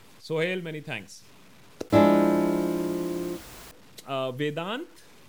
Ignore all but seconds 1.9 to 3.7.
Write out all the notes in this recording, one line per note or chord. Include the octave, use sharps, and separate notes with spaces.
F3 G#3 D4 E4